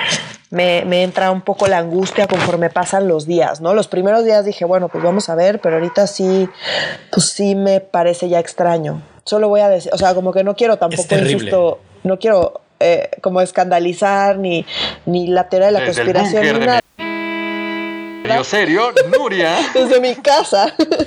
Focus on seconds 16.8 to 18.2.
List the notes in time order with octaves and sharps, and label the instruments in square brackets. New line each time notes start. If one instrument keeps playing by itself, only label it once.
[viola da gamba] G#3 E4